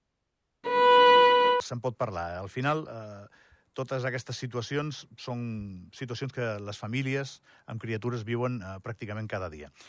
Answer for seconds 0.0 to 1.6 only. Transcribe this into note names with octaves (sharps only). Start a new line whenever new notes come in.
B4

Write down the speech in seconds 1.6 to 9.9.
se'n pot parlar. Al final, eh, totes aquestes situacions són situacions que les famílies amb criatures viuen eh, pràcticament cada dia.